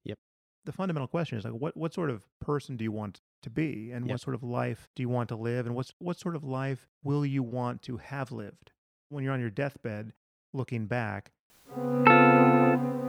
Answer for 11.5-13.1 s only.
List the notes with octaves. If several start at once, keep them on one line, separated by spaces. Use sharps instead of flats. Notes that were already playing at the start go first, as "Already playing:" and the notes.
C#3 B3 C4
F4 A4